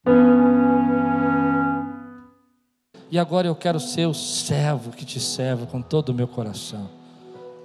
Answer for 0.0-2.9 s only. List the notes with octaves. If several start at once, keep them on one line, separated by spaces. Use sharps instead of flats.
G2 E3 B3 C#4